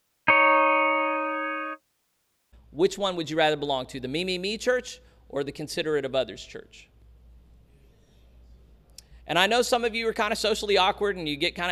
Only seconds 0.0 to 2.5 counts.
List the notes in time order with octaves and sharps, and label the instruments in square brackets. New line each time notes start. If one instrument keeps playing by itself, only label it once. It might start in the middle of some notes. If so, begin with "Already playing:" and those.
[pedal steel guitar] D#4 C#5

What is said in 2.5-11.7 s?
Which one would you rather belong to, the me, me, me church or the considerate of others church. And I know some of you are kind of socially awkward and you get kind